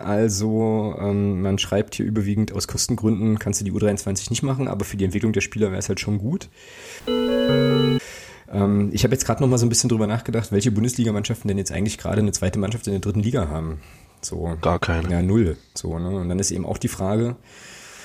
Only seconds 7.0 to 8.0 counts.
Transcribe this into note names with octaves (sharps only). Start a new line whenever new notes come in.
B3 A4 B4
B4 C#5
C#3 G#4 A#4
G4 A4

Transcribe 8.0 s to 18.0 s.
Ähm, ich habe jetzt gerade noch mal so ein bisschen drüber nachgedacht, welche Bundesligamannschaften denn jetzt eigentlich gerade eine zweite Mannschaft in der dritten Liga haben. So. Gar keine. Ja, null. So, ne? Und dann ist eben auch die Frage,